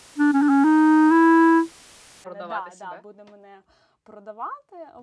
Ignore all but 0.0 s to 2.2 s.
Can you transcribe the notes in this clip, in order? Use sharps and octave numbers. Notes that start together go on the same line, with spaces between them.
D4
C#4
D4
C#4
D#4
E4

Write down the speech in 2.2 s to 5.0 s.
Продавати да, себе. Да, буде мене продавати.